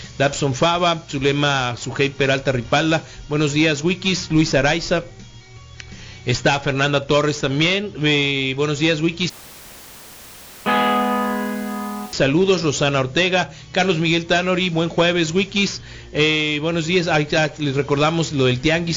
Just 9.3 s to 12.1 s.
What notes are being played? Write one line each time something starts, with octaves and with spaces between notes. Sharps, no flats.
G#3 B3 G#4